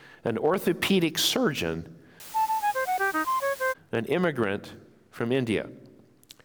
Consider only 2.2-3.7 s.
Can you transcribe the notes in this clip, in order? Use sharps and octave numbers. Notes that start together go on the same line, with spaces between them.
A5
A5
G#5
C5
F#5
G4
D#4
C6
C#5
C5